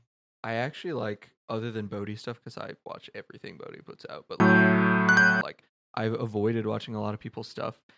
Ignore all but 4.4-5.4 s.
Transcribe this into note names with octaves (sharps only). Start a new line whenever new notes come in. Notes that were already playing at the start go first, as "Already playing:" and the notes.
Already playing: A2 F#3 A3 G6
F#6
G6